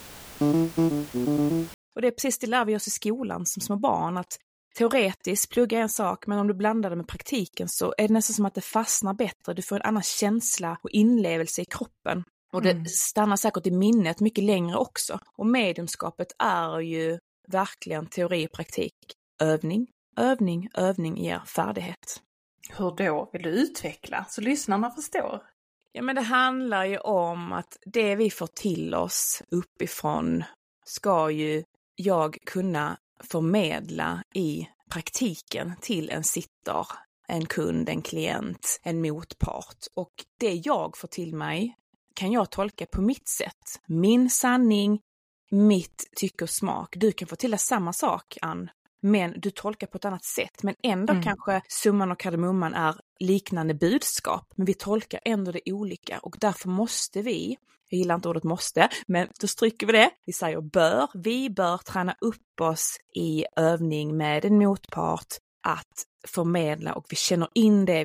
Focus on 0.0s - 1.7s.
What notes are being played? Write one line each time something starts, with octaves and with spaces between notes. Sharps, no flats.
D3
E3
E3
D3
B2
D3
D3
E3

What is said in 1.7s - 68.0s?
Och det är precis det lär vi oss i skolan som små barn, att teoretiskt plugga en sak, men om du blandar det med praktiken så är det nästan som att det fastnar bättre. Du får en annan känsla och inlevelse i kroppen. Och det mm. stannar säkert i minnet mycket längre också. Och mediumskapet är ju verkligen teori och praktik. Övning, övning, övning ger färdighet. Hur då? Vill du utveckla så lyssnarna förstår? Ja, men det handlar ju om att det vi får till oss uppifrån ska ju jag kunna förmedla i praktiken till en sitter, en kund, en klient, en motpart. Och det jag får till mig kan jag tolka på mitt sätt. Min sanning, mitt tycke och smak. Du kan få till dig samma sak, Ann, men du tolkar på ett annat sätt. Men ändå mm. kanske summan och kardemumman är liknande budskap, men vi tolkar ändå det olika och därför måste vi, jag gillar inte ordet måste, men då stryker vi det, vi säger bör, vi bör träna upp oss i övning med en motpart att förmedla och vi känner in det